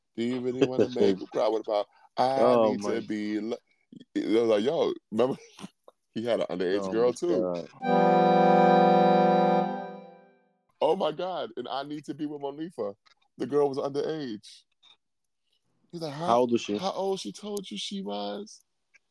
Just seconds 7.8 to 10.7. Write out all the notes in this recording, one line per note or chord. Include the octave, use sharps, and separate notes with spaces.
F3 G3 B3 G5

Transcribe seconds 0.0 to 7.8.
Do you really want to make me cry? What about I Oh, need my- to be? lo-" It was like, yo, remember he had an underage Oh, girl too. God.